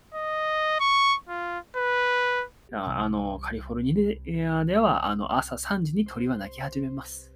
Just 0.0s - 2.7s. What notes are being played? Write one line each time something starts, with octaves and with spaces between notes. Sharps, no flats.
D#5
C#6
F4
B4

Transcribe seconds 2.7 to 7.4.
だからあの、カリフォルニアでは、あの、朝3時に鳥は鳴き始めます。